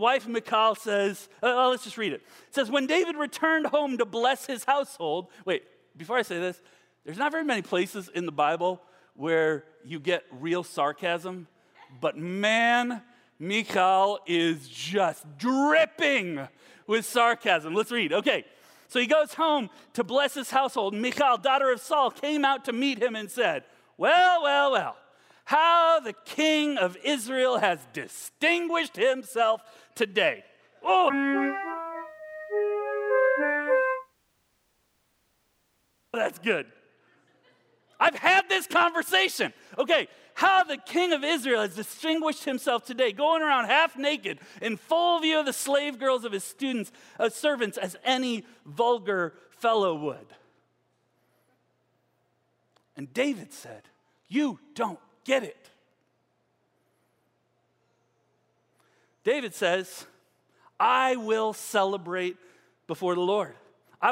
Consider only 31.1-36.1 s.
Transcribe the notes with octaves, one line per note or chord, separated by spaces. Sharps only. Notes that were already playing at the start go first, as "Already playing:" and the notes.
Already playing: C#4
G4
E4
D#5
D#5
G#4
C#5
C5
D4
C5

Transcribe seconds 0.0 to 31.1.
wife Michal says, uh, let's just read it. It says, When David returned home to bless his household, wait, before I say this, there's not very many places in the Bible where you get real sarcasm, but man, Michal is just dripping with sarcasm. Let's read. Okay. So he goes home to bless his household. Michal, daughter of Saul, came out to meet him and said, Well, well, well how the king of Israel has distinguished himself today. Oh,